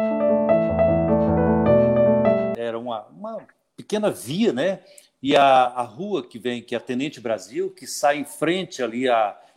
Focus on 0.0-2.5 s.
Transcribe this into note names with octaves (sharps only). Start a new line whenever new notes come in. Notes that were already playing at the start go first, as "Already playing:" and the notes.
Already playing: A3 E5
D4
D5
A3
E3 E5
E2
E5
E2
A3 D5
E2
B4
A3
B2 D5
A3
D5
A3
G3 E5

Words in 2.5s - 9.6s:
Era uma, uma pequena via, né? E a, a rua que vem, que é a Tenente Brasil, que sai em frente ali, a,